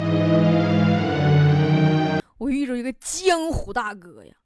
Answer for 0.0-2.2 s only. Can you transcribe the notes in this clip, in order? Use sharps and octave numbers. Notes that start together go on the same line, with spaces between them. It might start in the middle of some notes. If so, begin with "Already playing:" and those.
Already playing: G#2 E3 D#5
G#2 E3 F5
F#2 D3 F#5
F#2 D#3 G5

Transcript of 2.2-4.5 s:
我遇着一个江湖大哥呀。